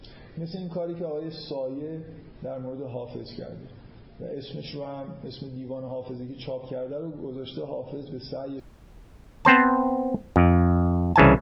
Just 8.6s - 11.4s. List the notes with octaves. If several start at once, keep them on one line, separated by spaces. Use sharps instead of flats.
B3 C4 C5 A5
F2
C2 C#3 E3 G#5 A5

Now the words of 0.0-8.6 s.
مثل این کاری که آقای سایه در مورد حافظ کرده. و اسمش رو هم اسم دیوان حافظی که چاپ کرده رو گذاشته حافظ به سعی